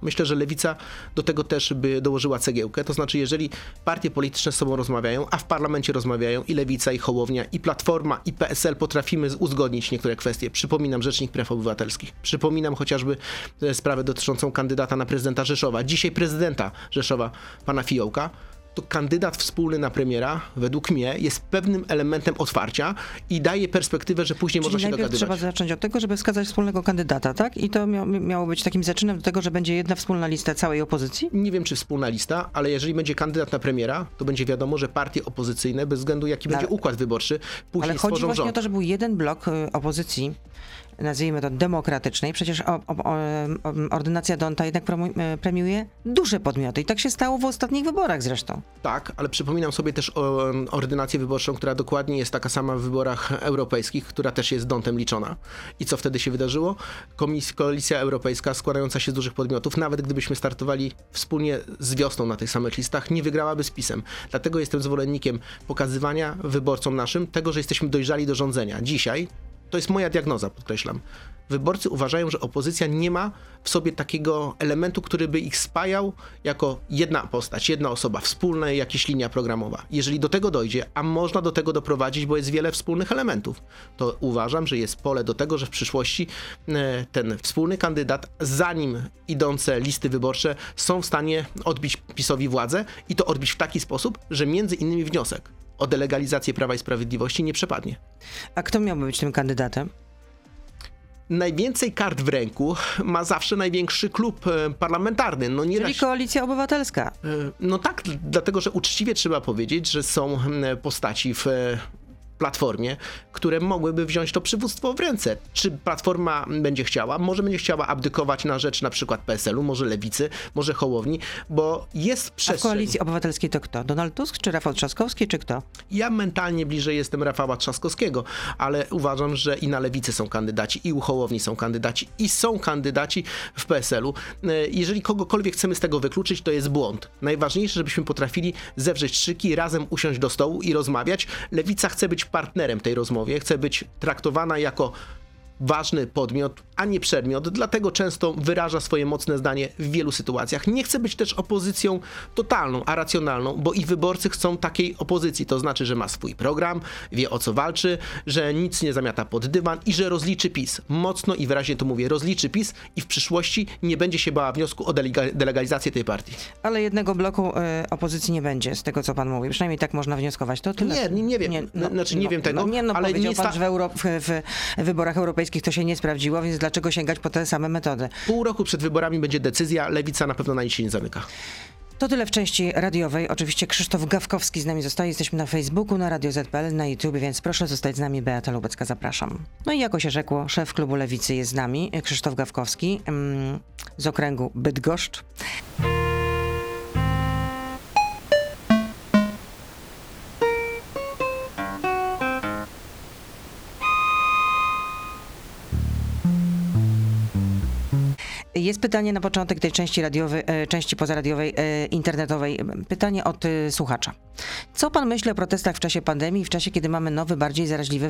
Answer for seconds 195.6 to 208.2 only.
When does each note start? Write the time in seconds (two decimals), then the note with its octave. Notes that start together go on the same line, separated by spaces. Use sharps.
195.79 D#1 A#2 D#3 F4 A#4
196.94 C2 G#2 D#3 C4
197.96 G#5
198.32 D5
198.70 A3
199.14 G#3
200.41 A#4
200.96 C#5
201.20 C5
201.58 G2
201.84 F#4
202.21 C4
202.43 G#2
203.81 C6 D#6
205.72 D1
206.25 F3
206.75 A2
207.35 G2
207.63 B1
207.93 C#3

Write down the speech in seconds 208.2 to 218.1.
Jest pytanie na początek tej części radiowej, e, części pozaradiowej, e, internetowej. Pytanie od e, słuchacza. Co pan myśli o protestach w czasie pandemii, w czasie, kiedy mamy nowy, bardziej zaraźliwy